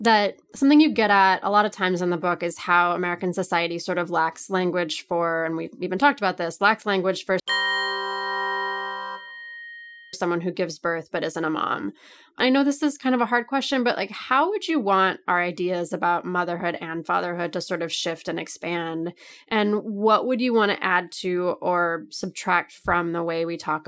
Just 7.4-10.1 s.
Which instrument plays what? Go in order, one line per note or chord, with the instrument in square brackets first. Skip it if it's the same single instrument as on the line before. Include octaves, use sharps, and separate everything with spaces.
[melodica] G3 G4 C5 [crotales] A#6 G7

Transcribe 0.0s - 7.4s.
that something you get at a lot of times in the book is how American society sort of lacks language for and we've even talked about this, lacks language for